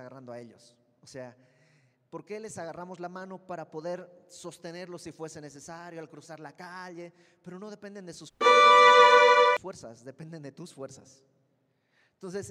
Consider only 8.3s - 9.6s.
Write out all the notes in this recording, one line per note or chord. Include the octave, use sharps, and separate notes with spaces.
B4 D5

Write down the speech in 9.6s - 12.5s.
fuerzas, dependen de tus fuerzas. Entonces